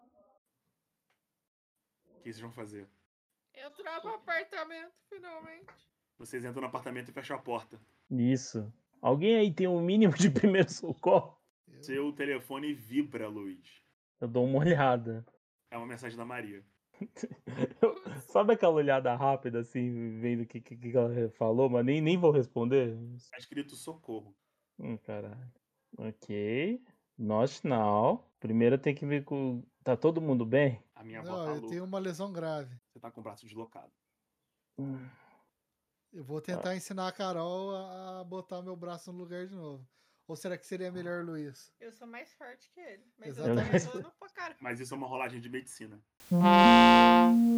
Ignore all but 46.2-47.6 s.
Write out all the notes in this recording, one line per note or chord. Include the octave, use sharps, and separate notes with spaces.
F3
F3 G3
A#3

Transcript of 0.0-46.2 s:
O que vocês vão fazer? Entrar pro apartamento, finalmente. Vocês entram no apartamento e fecham a porta. Isso. Alguém aí tem um mínimo de primeiro socorro? Eu- Seu telefone vibra, Luiz. Eu dou uma olhada. É uma mensagem da Maria. Eu- sabe aquela olhada rápida, assim, vendo o que, que, que ela falou, mas nem, nem vou responder? Tá escrito socorro. Hum, caralho. Ok. Not now. Primeiro tem que ver com. Tá todo mundo bem? A minha avó Não, tá eu louca. tenho uma lesão grave. Você tá com o braço deslocado. Hum. Eu vou tentar ensinar a Carol a botar meu braço no lugar de novo. Ou será que seria melhor, Luiz? Eu sou mais forte que ele. Mas Exatamente. eu tô pra cara. Mas isso é uma rolagem de medicina.